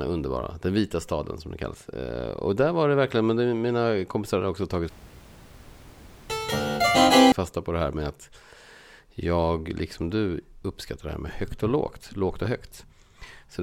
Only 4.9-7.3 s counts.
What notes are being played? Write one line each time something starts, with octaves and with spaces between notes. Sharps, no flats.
A4
D2 A#4
D5 F5
D#3 C4 E4 F4
C4 E4 G4 B4 G5 G#5